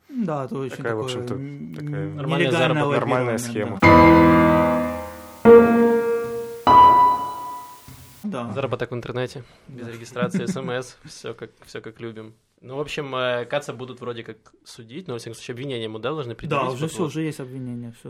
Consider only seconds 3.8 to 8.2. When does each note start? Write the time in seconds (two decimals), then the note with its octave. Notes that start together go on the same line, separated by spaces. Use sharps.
3.82 E2 G#2 B5 C7
5.45 A#3
6.67 B5